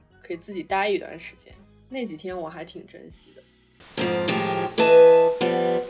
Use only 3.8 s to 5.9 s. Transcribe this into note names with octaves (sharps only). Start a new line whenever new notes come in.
F2 G#2 F3
A2 D#3 F3 G#3 G4
E3 B4 D#5 E5 A5
F3 G3 B3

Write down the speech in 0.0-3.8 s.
可以自己待一段时间。那几天我还挺珍惜的。